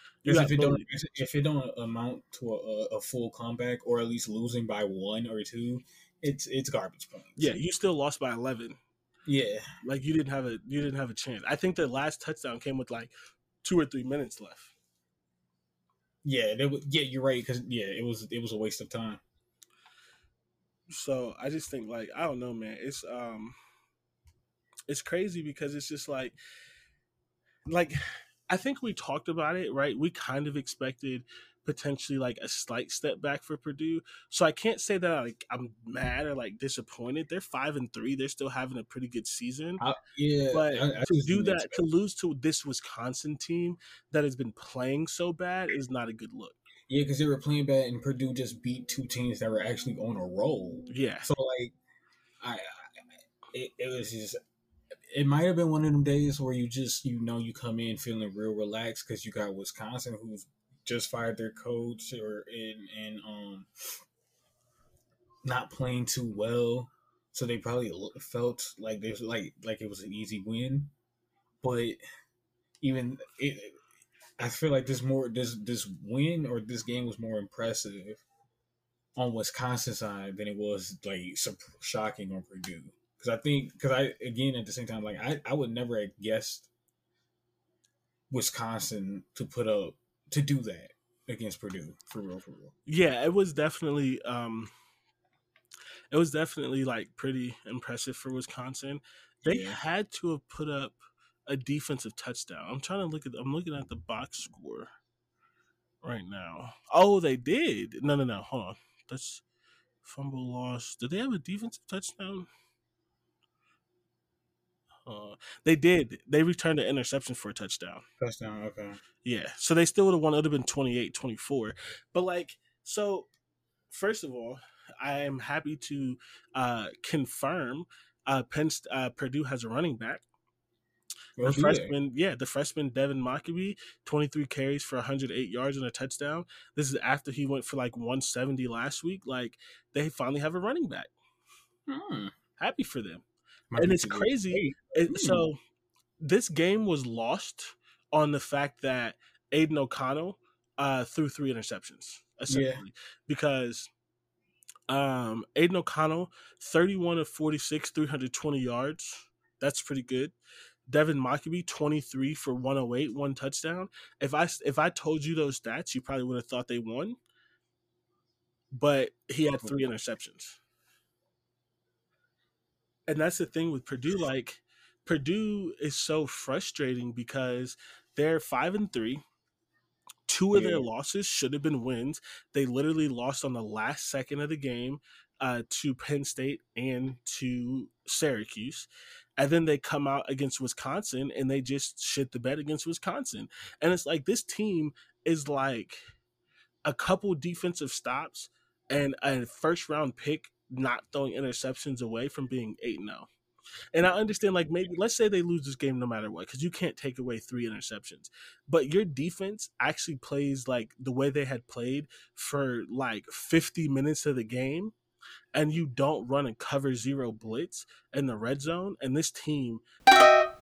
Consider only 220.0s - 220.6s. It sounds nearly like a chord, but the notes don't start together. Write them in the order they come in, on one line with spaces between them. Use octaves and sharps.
G5 F#4 E5 D#5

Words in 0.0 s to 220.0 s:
Because if it don't if it don't amount to a, a full comeback or at least losing by one or two, it's it's garbage points. yeah, you still lost by eleven. yeah, Like you didn't have a you didn't have a chance. I think the last touchdown came with like two or three minutes left. yeah. Was, yeah, you're right. Because yeah, it was it was a waste of time. So I just think like I don't know, man. It's um, it's crazy because it's just like, like I think we talked about it, right? We kind of expected potentially like a slight step back for Purdue. So I can't say that like I'm mad or like disappointed. They're five and three. They're still having a pretty good season. I, yeah, But I, I to do that, to lose to this Wisconsin team that has been playing so bad is not a good look. yeah, because they were playing bad and Purdue just beat two teams that were actually on a roll. Yeah. So like, I, I it, it was just. It might have been one of them days where you just you know you come in feeling real relaxed because you got Wisconsin who's just fired their coach or in and um not playing too well, so they probably felt like they like like it was an easy win, but even it, I feel like this more this this win or this game was more impressive on Wisconsin side than it was like shocking on Purdue. Because I think because I again at the same time like I I would never have guessed Wisconsin to put up to do that against Purdue for real for real. yeah it was definitely um it was definitely like pretty impressive for wisconsin. They Yeah. had to have put up a defensive touchdown. I'm trying to look at i'm looking at the box score right now. Oh they did. No no no hold on. That's fumble loss. Did they have a defensive touchdown Uh, they did. They returned an interception for a touchdown. Touchdown, okay. Yeah. So they still would have won. It would have been 28 24. But, like, so first of all, I am happy to uh, confirm uh, Penn, uh, Purdue has a running back. The freshman, yeah, the freshman Devin Mockobee, 23 carries for 108 yards and a touchdown. This is after he went for like 170 last week. Like they finally have a running back. Hmm. Happy for them. And it's crazy. It, hmm. so this game was lost on the fact that Aidan O'Connell uh, threw three interceptions, essentially, yeah. because um, Aidan O'Connell, 31 of 46, 320 yards. That's pretty good. Devin Mockobee, 23 for 108, one touchdown. If I if I told you those stats, you probably would have thought they won. But he had three interceptions. And that's the thing with Purdue. Like, Purdue is so frustrating because they're five and three. Two of their losses should have been wins. They literally lost on the last second of the game uh, to Penn State and to Syracuse. And then they come out against Wisconsin and they just shit the bed against Wisconsin. And it's like this team is like a couple defensive stops and a first round pick not throwing interceptions away from being 8 0. And I understand, like, maybe let's say they lose this game no matter what, because you can't take away three interceptions. But your defense actually plays like the way they had played for like 50 minutes of the game and you don't run a cover zero blitz in the red zone, and this team